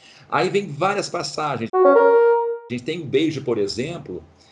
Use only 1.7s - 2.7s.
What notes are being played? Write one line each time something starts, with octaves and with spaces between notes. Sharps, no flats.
F#4
C#4
A#4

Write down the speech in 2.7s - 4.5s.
A gente tem o um beijo, por exemplo,